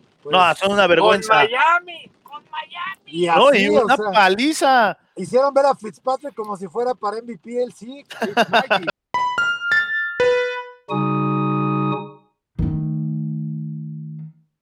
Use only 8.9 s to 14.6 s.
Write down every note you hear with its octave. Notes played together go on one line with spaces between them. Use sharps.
B5
F6
A6
B4
C#3 G3 D#4 F#4 G#5 D#6
D#3 A3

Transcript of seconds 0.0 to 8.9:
Pues, no, son una vergüenza. Con Miami, con Miami. Y, no, y una paliza. Hicieron ver a Fitzpatrick como si fuera para MVP, el sí.